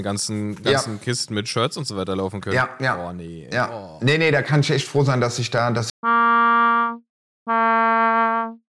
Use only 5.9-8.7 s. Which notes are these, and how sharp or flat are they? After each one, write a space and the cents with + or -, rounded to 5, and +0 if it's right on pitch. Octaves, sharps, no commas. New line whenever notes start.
A#3 +0
A#3 -45